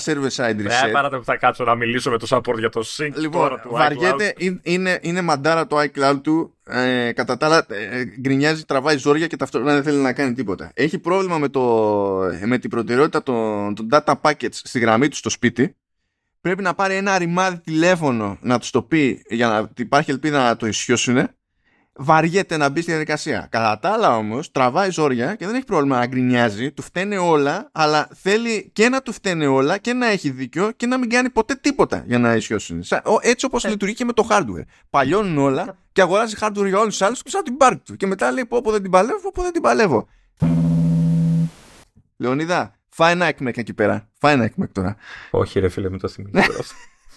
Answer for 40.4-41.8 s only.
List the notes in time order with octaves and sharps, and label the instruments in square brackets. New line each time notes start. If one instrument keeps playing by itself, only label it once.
[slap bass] E3 B3 C4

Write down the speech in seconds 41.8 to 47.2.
Λεωνίδα, φάει ένα έκμεκ εκεί πέρα. Φάει ένα έκμεκ τώρα. Όχι, ρε φίλε, μην το θυμίζει.